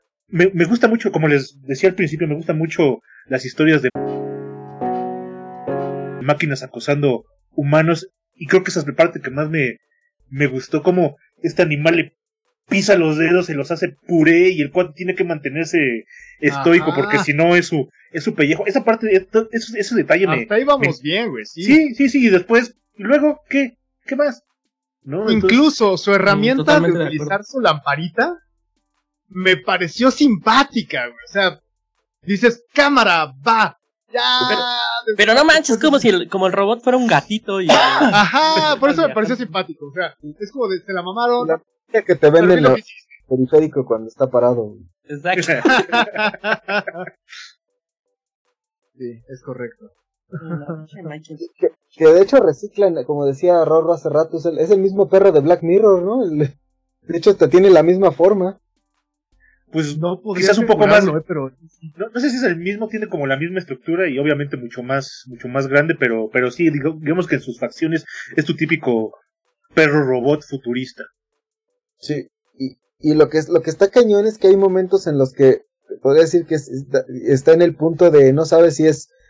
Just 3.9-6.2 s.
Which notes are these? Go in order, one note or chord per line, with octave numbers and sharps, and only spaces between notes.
C#3 G#3 D#4 F#4
F#3 B3 F#4
C#3 F#3 C#4 F4